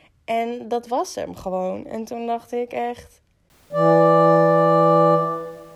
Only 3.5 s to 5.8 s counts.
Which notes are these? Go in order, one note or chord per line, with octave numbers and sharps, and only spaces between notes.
E3 D5